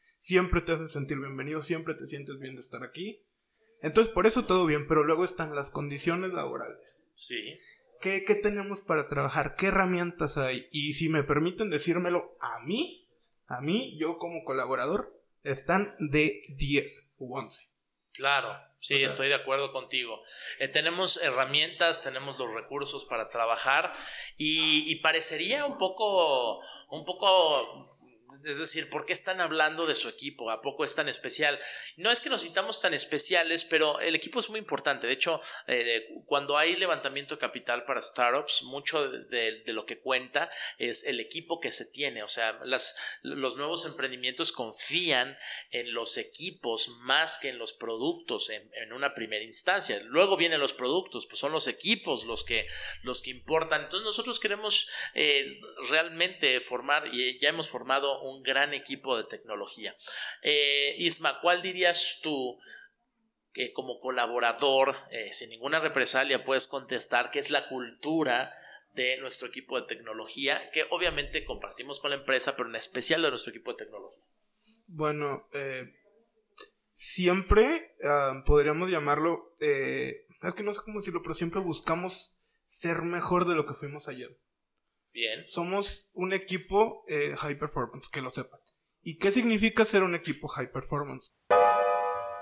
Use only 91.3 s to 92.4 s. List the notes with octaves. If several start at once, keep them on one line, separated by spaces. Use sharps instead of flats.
B4 D5 F5 G#5 D#6